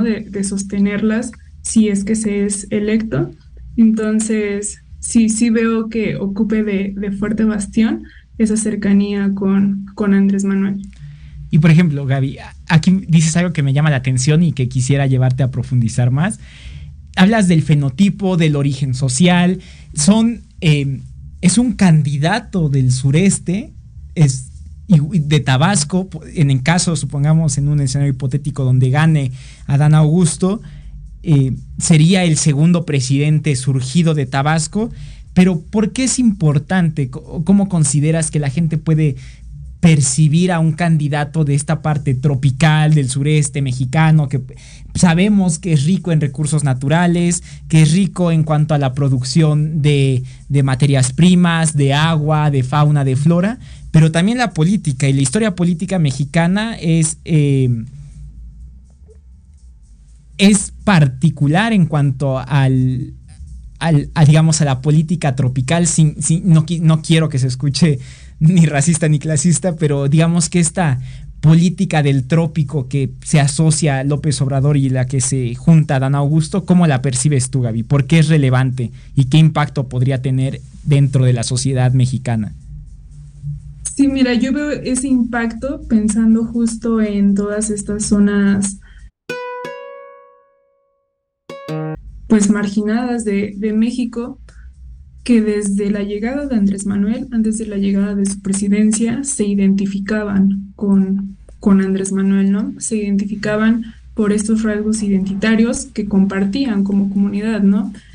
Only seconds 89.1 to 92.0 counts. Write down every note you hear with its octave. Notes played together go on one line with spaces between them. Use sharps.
B4
C#5
C#5
D#3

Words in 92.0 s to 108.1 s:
pues marginadas de, de México, que desde la llegada de Andrés Manuel, antes de la llegada de su presidencia, se identificaban con, con Andrés Manuel, ¿no? Se identificaban por estos rasgos identitarios que compartían como comunidad, ¿no?